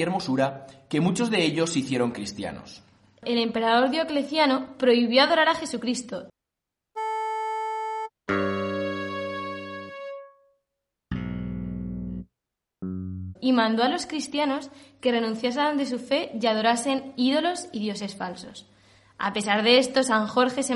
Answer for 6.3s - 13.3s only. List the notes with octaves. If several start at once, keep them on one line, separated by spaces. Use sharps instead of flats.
A4
G2 C#5
B1 G#2
F#2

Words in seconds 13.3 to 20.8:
y mandó a los cristianos que renunciasen de su fe y adorasen ídolos y dioses falsos. A pesar de esto, San Jorge se